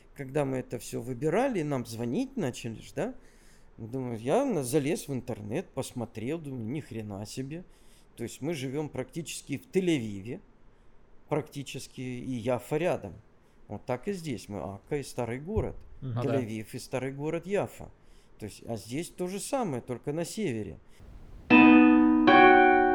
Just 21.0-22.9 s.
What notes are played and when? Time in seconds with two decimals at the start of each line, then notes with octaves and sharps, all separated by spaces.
21.50 B3 D#4 A5
22.27 F#4 C#5 G5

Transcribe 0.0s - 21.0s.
когда мы это все выбирали, нам звонить начали, да, Думаю, я залез в интернет, посмотрел, думаю, ни хрена себе. То есть мы живем практически в Тель-Авиве, практически, и Яфа рядом. Вот так и здесь. Мы Ака и старый город. Ну, Тель-Авив да. и старый город Яфа. То есть, а здесь то же самое, только на севере.